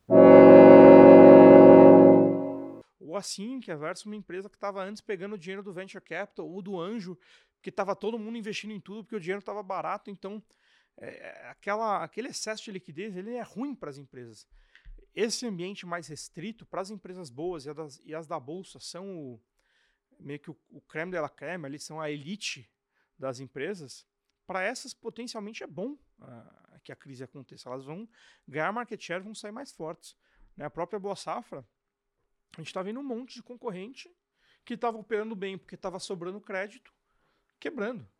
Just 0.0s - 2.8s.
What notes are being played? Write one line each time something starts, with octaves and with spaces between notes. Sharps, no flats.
A#2 E3 F#3 C#4 C5 D#5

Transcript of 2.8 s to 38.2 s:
ou a Sinqia versus uma empresa que estava antes pegando o dinheiro do Venture Capital, ou do Anjo, que estava todo mundo investindo em tudo porque o dinheiro estava barato, então é, aquela, aquele excesso de liquidez ele é ruim para as empresas. Esse ambiente mais restrito para as empresas boas e as, das, e as, da bolsa são o, meio que o, o creme de la creme, eles são a elite das empresas. Para essas, potencialmente é bom uh, que a crise aconteça. Elas vão ganhar market share, vão sair mais fortes. Né? A própria Boa Safra, a gente está vendo um monte de concorrente que estava operando bem porque estava sobrando crédito, quebrando.